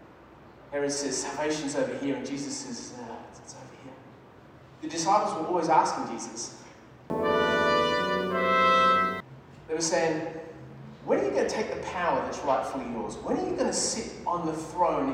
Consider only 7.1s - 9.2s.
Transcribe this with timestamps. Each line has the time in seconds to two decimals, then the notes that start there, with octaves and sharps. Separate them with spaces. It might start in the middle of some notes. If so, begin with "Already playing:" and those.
Already playing: F#1 E2 D3 A3
7.23 B4 D5
7.96 G1 F#2 F#3
8.32 C5 E5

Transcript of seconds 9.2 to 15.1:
They were saying, When are you going to take the power that's rightfully yours? When are you going to sit on the throne?